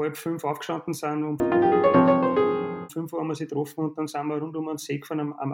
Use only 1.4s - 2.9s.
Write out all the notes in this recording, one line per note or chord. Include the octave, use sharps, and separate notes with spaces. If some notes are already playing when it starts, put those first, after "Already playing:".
Already playing: C3 A#3 C#4 D#4 F4
F4
G4
G#4
C#5
C3 F3 C4 C#5
C#5
C5
G#4